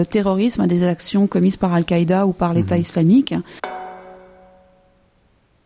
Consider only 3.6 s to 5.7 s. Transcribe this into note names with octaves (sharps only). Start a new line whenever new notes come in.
F#3